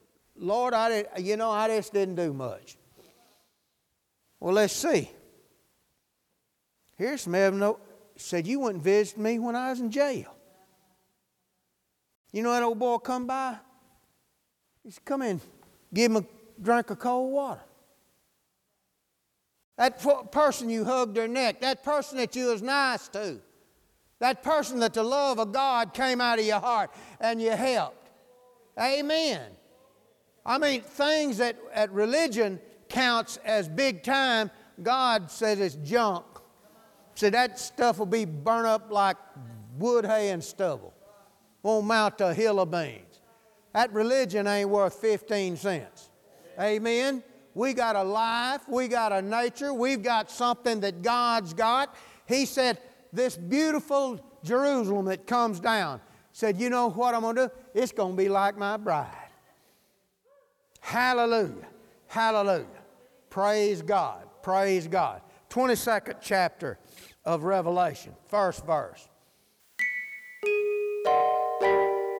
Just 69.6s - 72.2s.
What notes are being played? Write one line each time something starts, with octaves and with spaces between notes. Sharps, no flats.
B6 C#7
G#4 D#7
A#4 D5 D#5 F#5 C6
G4 A#4 D5 G5 B5 B6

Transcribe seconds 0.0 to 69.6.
Lord, I did, you know, I just didn't do much. Well, let's see. Here's some evidence. Said you wouldn't visit me when I was in jail. You know that old boy come by? He said, Come in, give him a drink of cold water. That person you hugged their neck, that person that you was nice to, that person that the love of God came out of your heart and you helped. Amen. I mean, things that at religion counts as big time, God says it's junk. So that stuff will be burnt up like wood, hay, and stubble. Won't mount a hill of beans. That religion ain't worth 15 cents. Amen. We got a life, we got a nature, we've got something that God's got. He said, This beautiful Jerusalem that comes down, said, You know what I'm going to do? It's going to be like my bride. Hallelujah. Hallelujah. Praise God. Praise God. 22nd chapter of Revelation, first verse.